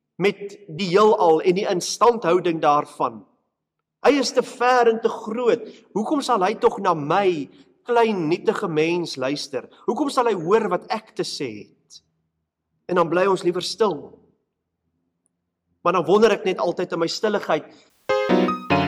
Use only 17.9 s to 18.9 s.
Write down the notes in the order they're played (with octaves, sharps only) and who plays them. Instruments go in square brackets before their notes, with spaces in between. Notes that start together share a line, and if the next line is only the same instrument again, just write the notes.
[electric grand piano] G#4 C5
F#3 G3 B3 D#4 F4
D#6
F#2 D3 C#4 F5 D#7